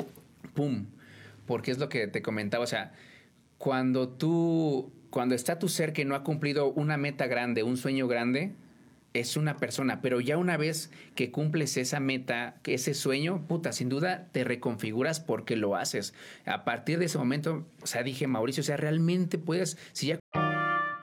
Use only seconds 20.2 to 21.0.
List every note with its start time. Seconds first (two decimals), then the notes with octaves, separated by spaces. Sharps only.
20.35 D#3 F#3 F4 D5 D6